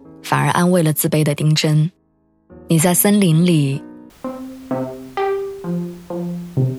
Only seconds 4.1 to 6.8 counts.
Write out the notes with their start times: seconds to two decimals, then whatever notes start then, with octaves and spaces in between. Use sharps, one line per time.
4.24 C4
4.71 C3
5.17 G4
5.64 F3
6.10 F3
6.57 C3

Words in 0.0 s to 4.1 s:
反而安慰了自卑的丁真。你在森林里